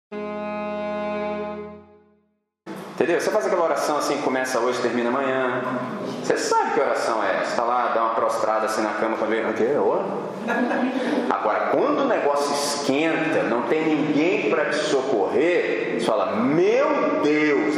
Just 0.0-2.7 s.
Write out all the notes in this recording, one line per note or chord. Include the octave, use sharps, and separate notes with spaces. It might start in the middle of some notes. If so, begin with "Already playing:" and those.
F2 G#3